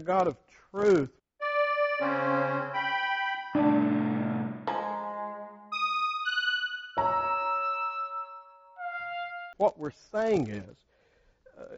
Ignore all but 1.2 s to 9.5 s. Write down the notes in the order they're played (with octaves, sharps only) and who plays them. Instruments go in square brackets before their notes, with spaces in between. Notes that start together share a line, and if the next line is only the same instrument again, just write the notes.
[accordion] D5
C#3 C4 C#4
G5 B5
[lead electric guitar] C2 A2 [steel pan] D4
[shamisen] F3 [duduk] G#3 [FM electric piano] G#5 A#5
[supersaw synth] D#6
F#6
[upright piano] C#5 A#5 [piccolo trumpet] E6
[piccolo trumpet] F5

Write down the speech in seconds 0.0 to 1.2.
God of truth,